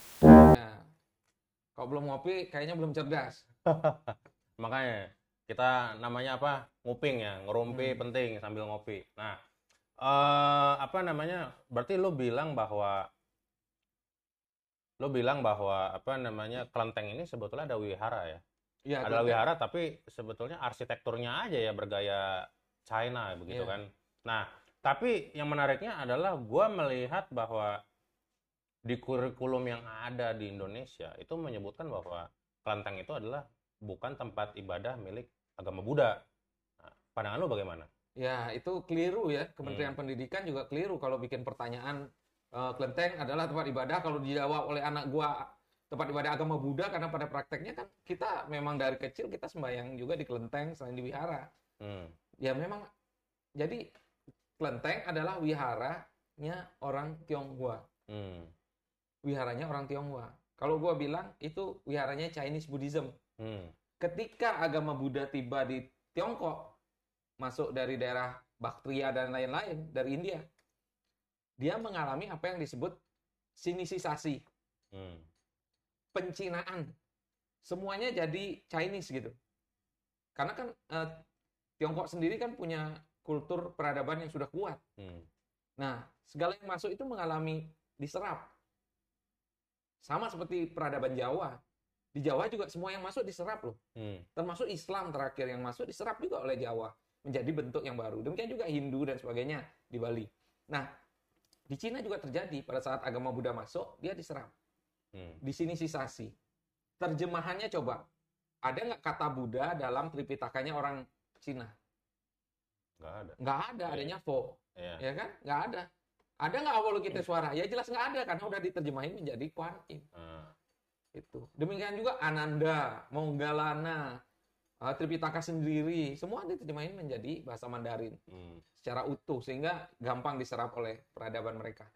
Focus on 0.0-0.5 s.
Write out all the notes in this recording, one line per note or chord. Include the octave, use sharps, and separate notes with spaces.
D#2